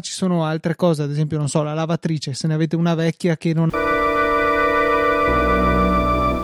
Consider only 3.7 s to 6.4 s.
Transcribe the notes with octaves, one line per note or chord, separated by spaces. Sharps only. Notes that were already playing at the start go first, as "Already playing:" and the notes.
D4 E4 A#4 B4 D6
B1